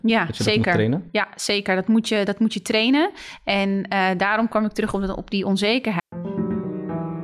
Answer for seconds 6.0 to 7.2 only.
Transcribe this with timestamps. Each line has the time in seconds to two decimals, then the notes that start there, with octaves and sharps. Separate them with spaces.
6.12 F3
6.25 G3
6.37 F#3
6.50 F#3
6.63 D#3
6.89 E3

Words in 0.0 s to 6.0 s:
Ja, dat je dat moet zeker. trainen? Ja, zeker. Dat moet je, dat moet je trainen. En eh, daarom kwam ik terug op, op die onzekerheid.